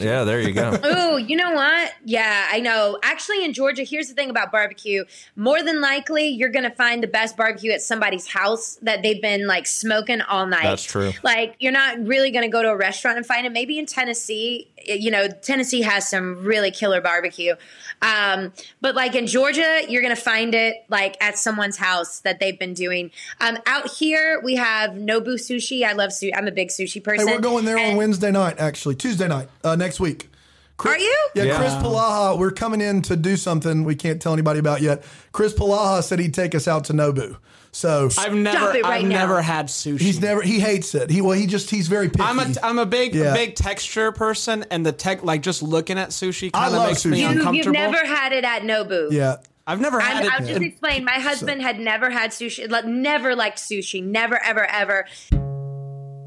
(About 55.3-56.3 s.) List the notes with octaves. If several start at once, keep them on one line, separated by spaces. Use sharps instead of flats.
C#3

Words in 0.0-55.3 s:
Too. yeah, there you go. Ooh, you know what? Yeah, I know. Actually, in Georgia, here's the thing about barbecue. More than likely, you're going to find the best barbecue at somebody's house that they've been like smoking all night. That's true. Like, you're not really going to go to a restaurant and find it. Maybe in Tennessee, you know, Tennessee has some really killer barbecue. Um, but like in Georgia, you're going to find it like at someone's house that they've been doing. Um, out here, we have Nobu Sushi. I love sushi. I'm a big sushi person. Hey, person. we're going there on Wednesday night, actually Tuesday night uh, next week. Are you? Yeah, Yeah. Chris Polaha, we're coming in to do something we can't tell anybody about yet. Chris Polaha said he'd take us out to Nobu. So I've never, it right I've now. never had sushi. he's never he hates it. He well he just he's very picky. I'm a I'm a big Yeah. big texture person, and the tech like just looking at sushi I kind of love makes me sushi. You, uncomfortable. you've never had it at Nobu. yeah. I've never had I'm, it. I'll just explain. My husband had never had sushi, like, never liked sushi, never, ever, ever.